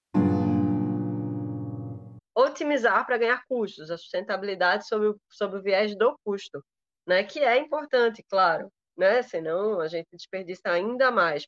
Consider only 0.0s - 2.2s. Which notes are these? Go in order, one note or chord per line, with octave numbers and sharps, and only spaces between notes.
G2 A#2 C#3 F#3 D4 F4